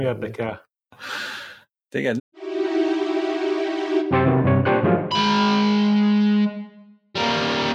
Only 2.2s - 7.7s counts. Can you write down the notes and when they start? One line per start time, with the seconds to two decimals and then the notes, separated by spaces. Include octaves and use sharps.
2.32 D#4 E4 F#4 G4
4.11 F#2 C3 G4 C5 E6 A6
4.25 C3 D#3 B3 F#4
4.44 G2 C3 C#5
4.65 A#2 D4 G4 C5 C#6 F#6
4.83 G#2 D#3 F3 F#3 G#3 F4
5.11 G#3 B5
7.15 G3 A#3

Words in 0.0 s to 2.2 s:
Azt érdekel. Téged